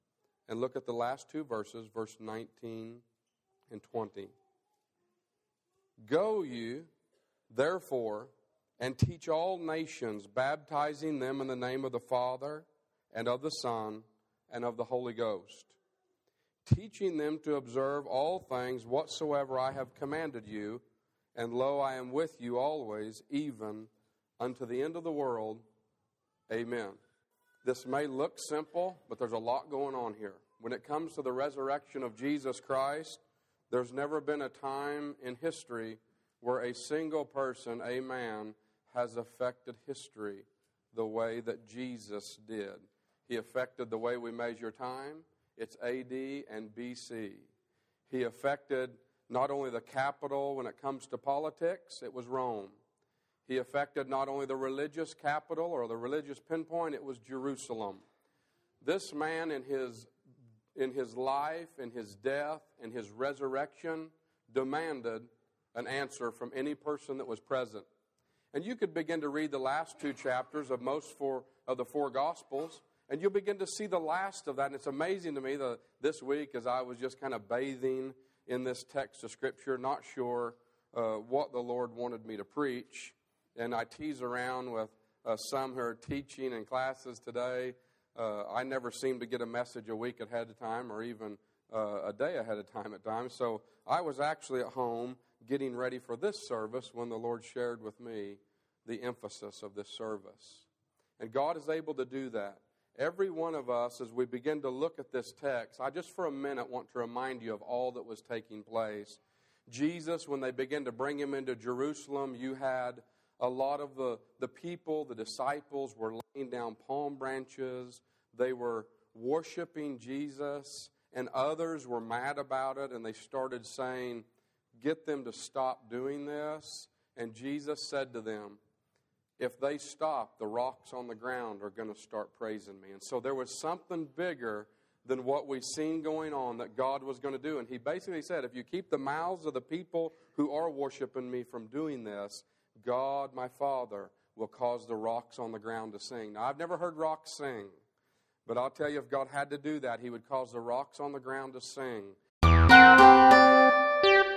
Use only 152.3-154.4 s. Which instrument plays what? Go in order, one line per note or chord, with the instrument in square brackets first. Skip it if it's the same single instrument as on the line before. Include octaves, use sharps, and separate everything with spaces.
[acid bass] E2 [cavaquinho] D6
[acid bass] C4 [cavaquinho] A#4 F#5 C6
[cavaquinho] G4 B4 G5
D5
[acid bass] G4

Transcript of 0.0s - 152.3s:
and look at the last two verses, verse 19 and 20. Go you, therefore, and teach all nations, baptizing them in the name of the Father, and of the Son, and of the Holy Ghost teaching them to observe all things whatsoever I have commanded you. And lo, I am with you always, even unto the end of the world. Amen. This may look simple, but there's a lot going on here. When it comes to the resurrection of Jesus Christ, there's never been a time in history where a single person, a man, has affected history the way that Jesus did. He affected the way we measure time. It's AD and BC. He affected not only the capital when it comes to politics, it was Rome. He affected not only the religious capital or the religious pinpoint, it was Jerusalem. This man, in his, in his life, in his death, in his resurrection, demanded an answer from any person that was present. And you could begin to read the last two chapters of most four, of the four Gospels, and you'll begin to see the last of that. And it's amazing to me that this week, as I was just kind of bathing in this text of Scripture, not sure uh, what the Lord wanted me to preach, and I tease around with uh, some who are teaching in classes today. Uh, I never seem to get a message a week ahead of time or even uh, a day ahead of time at times. So I was actually at home getting ready for this service when the Lord shared with me the emphasis of this service. And God is able to do that. Every one of us, as we begin to look at this text, I just for a minute want to remind you of all that was taking place. Jesus, when they began to bring him into Jerusalem, you had a lot of the, the people, the disciples, were laying down palm branches. They were worshiping Jesus, and others were mad about it, and they started saying, Get them to stop doing this. And Jesus said to them, if they stop, the rocks on the ground are going to start praising me. And so there was something bigger than what we've seen going on that God was going to do. And he basically said, if you keep the mouths of the people who are worshiping me from doing this, God, my Father, will cause the rocks on the ground to sing. Now, I've never heard rocks sing, but I'll tell you, if God had to do that, he would cause the rocks on the ground to sing